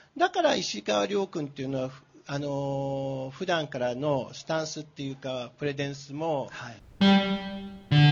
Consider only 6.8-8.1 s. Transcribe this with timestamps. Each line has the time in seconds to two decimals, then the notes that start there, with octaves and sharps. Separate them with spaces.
7.01 G3
7.92 D3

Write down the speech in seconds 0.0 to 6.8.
だから石川遼君っていうのはふあの普段からのスタンスっていうかプレゼンスも、はい。